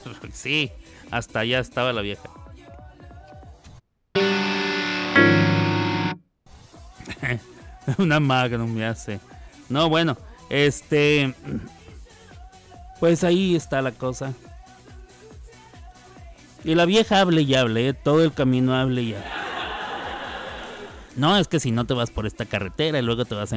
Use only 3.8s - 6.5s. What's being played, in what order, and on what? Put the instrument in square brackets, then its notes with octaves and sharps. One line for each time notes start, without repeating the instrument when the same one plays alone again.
[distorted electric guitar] F#3 D4 [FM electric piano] G3
[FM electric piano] G#2 D#3 F3 [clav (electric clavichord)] C#4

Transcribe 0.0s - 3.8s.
Sí, hasta allá estaba la vieja.